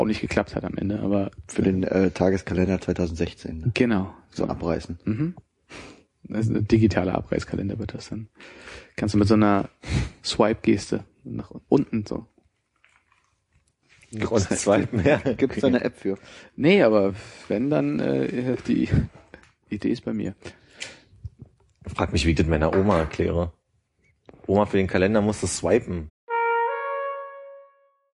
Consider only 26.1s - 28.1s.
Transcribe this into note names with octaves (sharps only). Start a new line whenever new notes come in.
A#4
C#5